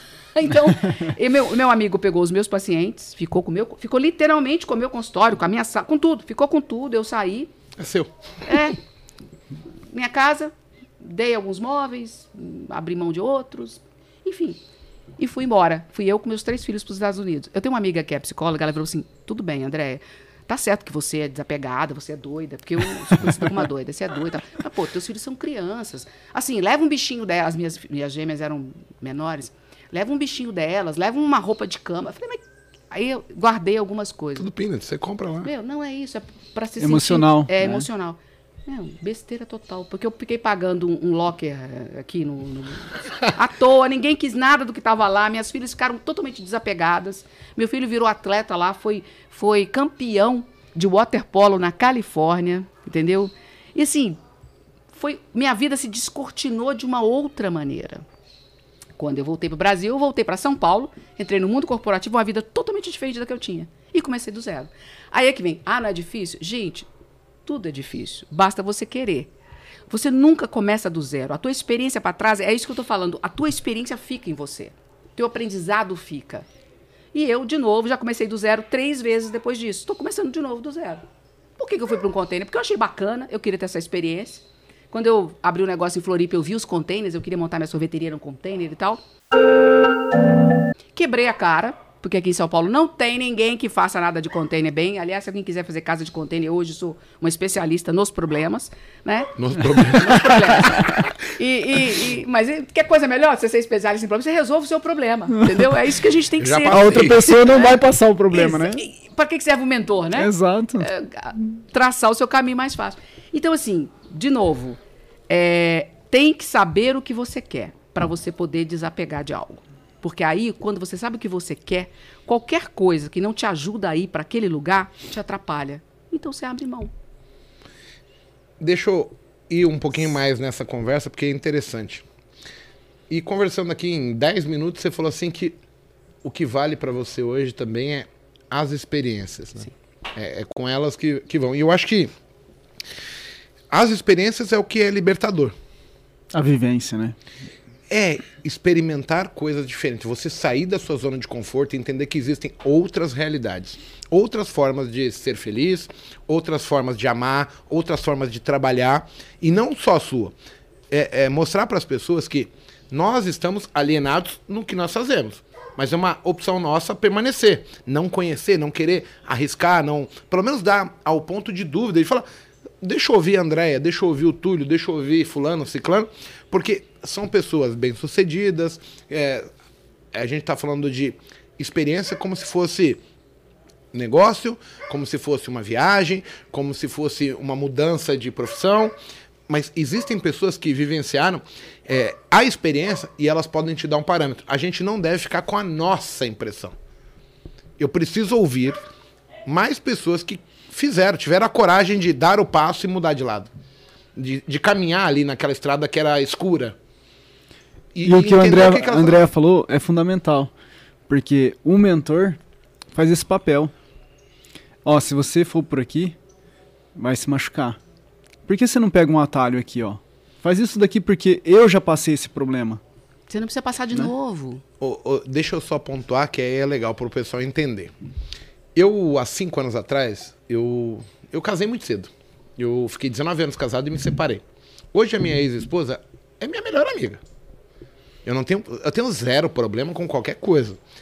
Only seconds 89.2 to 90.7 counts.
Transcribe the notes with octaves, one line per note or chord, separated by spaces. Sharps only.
C4 A4 A#4 C5 A#5
E3 A#3 C4 D5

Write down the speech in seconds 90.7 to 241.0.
Quebrei a cara, porque aqui em São Paulo não tem ninguém que faça nada de container bem. Aliás, se alguém quiser fazer casa de container, hoje sou uma especialista nos problemas, né? Nos problemas. Nos problemas. E, e- e- mas e- quer coisa melhor? Você ser especialista em problemas, você resolve o seu problema, entendeu? É isso que a gente tem que Já ser. A outra pessoa não vai passar o problema, né? Para que que serve o mentor, né? Exato. é, traçar o seu caminho mais fácil. Então, assim, de novo, é, tem que saber o que você quer para você poder desapegar de algo. Porque aí, quando você sabe o que você quer, qualquer coisa que não te ajuda a ir para aquele lugar te atrapalha. Então você abre mão. Deixa eu ir um pouquinho mais nessa conversa, porque é interessante. E conversando aqui em 10 minutos, você falou assim que o que vale para você hoje também é as experiências, né? É, é com elas que, que vão. E eu acho que as experiências é o que é libertador. A vivência, né? É experimentar coisas diferentes. Você sair da sua zona de conforto e entender que existem outras realidades, outras formas de ser feliz, outras formas de amar, outras formas de trabalhar e não só a sua. É, é mostrar para as pessoas que nós estamos alienados no que nós fazemos. Mas é uma opção nossa permanecer, não conhecer, não querer arriscar, não, pelo menos dar ao ponto de dúvida e falar, deixa eu ouvir a Andréia, deixa eu ouvir o Túlio, deixa eu ouvir fulano, ciclano, porque são pessoas bem-sucedidas, é, a gente está falando de experiência como se fosse negócio, como se fosse uma viagem, como se fosse uma mudança de profissão, mas existem pessoas que vivenciaram é, a experiência e elas podem te dar um parâmetro. A gente não deve ficar com a nossa impressão. Eu preciso ouvir mais pessoas que fizeram, tiveram a coragem de dar o passo e mudar de lado. De, de caminhar ali naquela estrada que era escura. E, e o que o André, que André falou é fundamental. Porque o mentor faz esse papel. Ó, se você for por aqui, vai se machucar. Por que você não pega um atalho aqui, ó? Faz isso daqui porque eu já passei esse problema. Você não precisa passar de né? novo. Oh, oh, deixa eu só pontuar que aí é legal para o pessoal entender. Eu, há cinco anos atrás, eu, eu casei muito cedo. Eu fiquei 19 anos casado e me separei. Hoje a minha ex-esposa é minha melhor amiga. Eu não tenho, eu tenho zero problema com qualquer coisa.